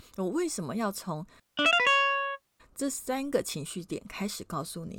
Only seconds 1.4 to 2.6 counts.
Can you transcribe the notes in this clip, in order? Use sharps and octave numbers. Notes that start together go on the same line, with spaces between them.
D4
E5
F5
B4
C#5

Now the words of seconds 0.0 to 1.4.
我为什么要从